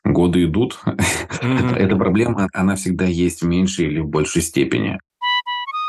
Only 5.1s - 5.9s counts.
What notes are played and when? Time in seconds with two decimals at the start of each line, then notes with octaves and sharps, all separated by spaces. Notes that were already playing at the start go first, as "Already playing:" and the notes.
5.22 B5
5.46 B5
5.67 C#6
5.73 D#6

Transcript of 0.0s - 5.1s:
Годы идут. Mm-hmm. Эта проблема, она всегда есть в меньшей или в большей степени.